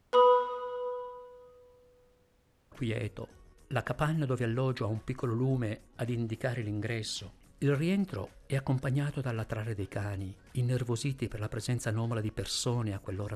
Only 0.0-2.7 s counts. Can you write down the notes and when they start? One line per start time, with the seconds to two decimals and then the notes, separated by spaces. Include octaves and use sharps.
0.13 B4 B5 D#6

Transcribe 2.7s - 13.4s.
quieto, la capanna dove alloggio ha un piccolo lume ad indicare l'ingresso. Il rientro è accompagnato dall'attrare dei cani, innervositi per la presenza anomala di persone a quell'ora